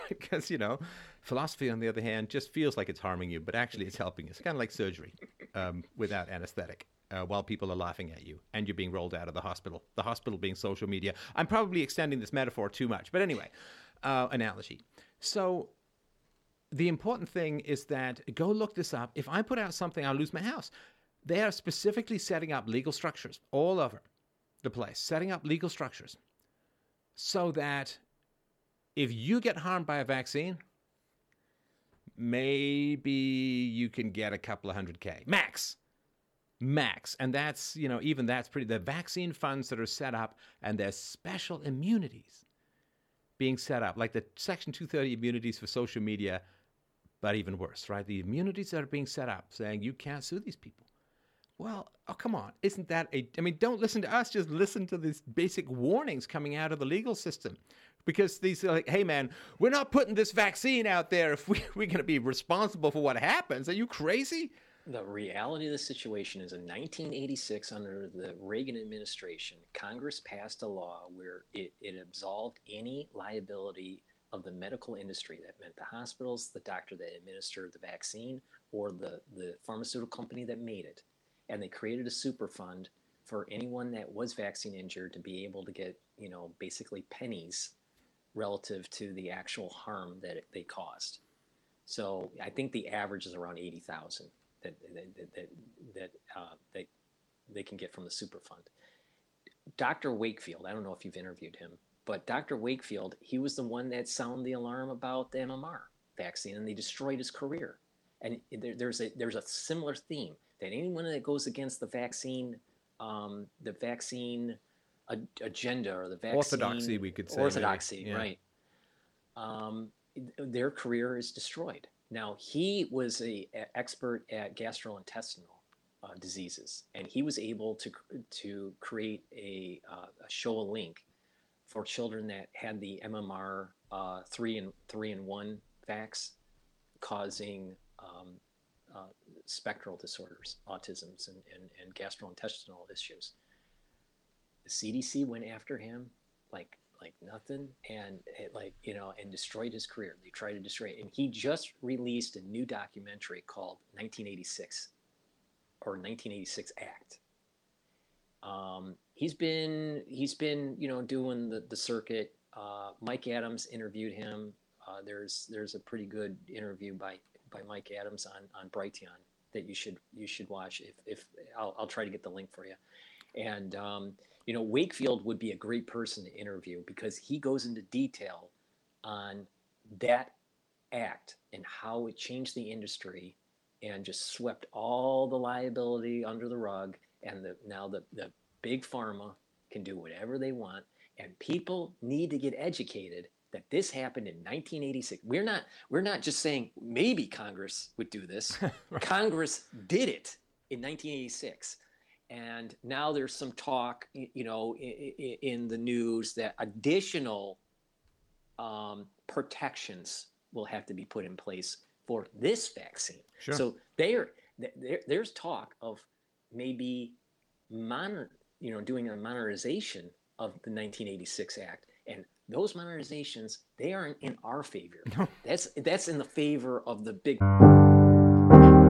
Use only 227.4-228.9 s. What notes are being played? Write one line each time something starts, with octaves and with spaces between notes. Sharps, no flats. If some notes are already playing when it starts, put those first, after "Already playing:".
Already playing: G2
G2 D3 G3
D#2 D#3 G3 C4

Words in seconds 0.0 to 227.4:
right? Because, you know, philosophy, on the other hand, just feels like it's harming you, but actually it's helping you. It's kind of like surgery um, without anesthetic uh, while people are laughing at you and you're being rolled out of the hospital. The hospital being social media. I'm probably extending this metaphor too much, but anyway, uh, analogy. So the important thing is that go look this up. If I put out something, I'll lose my house. They are specifically setting up legal structures all over the place, setting up legal structures so that if you get harmed by a vaccine, maybe you can get a couple of hundred K max max. And that's, you know, even that's pretty. The vaccine funds that are set up and there's special immunities being set up, like the Section 230 immunities for social media, but even worse, right? The immunities that are being set up saying you can't sue these people. Well, oh, come on. Isn't that a. I mean, don't listen to us, just listen to these basic warnings coming out of the legal system. Because these are like, hey, man, we're not putting this vaccine out there if we, we're going to be responsible for what happens. Are you crazy? The reality of the situation is in 1986 under the reagan administration congress passed a law where it, it absolved any liability of the medical industry. That meant the hospitals the doctor that administered the vaccine or the, the pharmaceutical company that made it. And they created a super fund for anyone that was vaccine injured to be able to get you know basically pennies relative to the actual harm that it, they caused. So i think the average is around 80000 that that that that uh, they they can get from the super fund. Dr. Wakefield, I don't know if you've interviewed him, but Dr. Wakefield, he was the one that sounded the alarm about the MMR vaccine, and they destroyed his career. and there, there's a there's a similar theme that anyone that goes against the vaccine, um, the vaccine agenda or the vaccine Orthodoxy, we could say, orthodoxy. Yeah. right? Um, their career is destroyed. Now he was a, a expert at gastrointestinal uh, diseases, and he was able to to create a, uh, a show a link for children that had the MMR uh, three and three and one vax, causing um, uh, spectral disorders, autisms, and, and, and gastrointestinal issues. The CDC went after him like like nothing, and it, like you know, and destroyed his career. They tried to destroy it, and he just released a new documentary called 1986 or 1986 Act. Um, he's been he's been you know doing the the circuit. Uh, Mike Adams interviewed him. Uh, there's there's a pretty good interview by by Mike Adams on on Brighteon that you should you should watch. If if I'll I'll try to get the link for you. And um, you know Wakefield would be a great person to interview because he goes into detail on that act and how it changed the industry and just swept all the liability under the rug. And the now the, the big pharma can do whatever they want. And people need to get educated that this happened in 1986 we're not we're not just saying maybe congress would do this. Congress did it in 1986 and now there's some talk you know in the news that additional um, protections will have to be put in place for this vaccine. Sure. So there, there, there's talk of maybe mon, you know, doing a monetization of the 1986 Act, and those monetizations they aren't in our favor. That's that's in the favor of the big